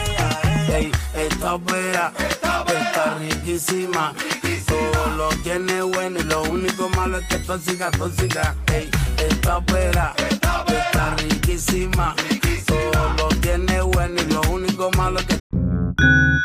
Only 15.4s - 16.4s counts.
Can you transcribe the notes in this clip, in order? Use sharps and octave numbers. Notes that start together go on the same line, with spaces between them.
B1 F2
D#2 C#3 C4 F#6 G#6